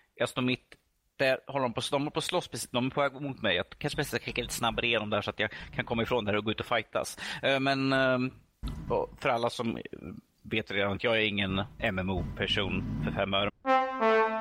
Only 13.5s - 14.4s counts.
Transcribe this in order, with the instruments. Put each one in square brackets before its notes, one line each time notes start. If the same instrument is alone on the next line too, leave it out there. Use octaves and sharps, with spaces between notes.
[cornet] C4
A3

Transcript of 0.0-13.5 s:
jag står mitt där håller de på, de håller på att slåss, de är på väg mot mig. Jag kanske bäst ska klicka lite snabbare igenom där så att jag kan komma ifrån det och gå ut och fightas. Eh, men ehm, för alla som vet redan att jag är ingen MMO-person för fem öre.